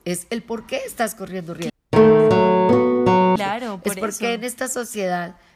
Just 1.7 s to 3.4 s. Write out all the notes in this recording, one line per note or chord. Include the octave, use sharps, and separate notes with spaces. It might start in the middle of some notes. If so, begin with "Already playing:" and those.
D#3 A3
F#3
B3 F#4
F#3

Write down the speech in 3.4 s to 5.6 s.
Claro, por Es porque en esta sociedad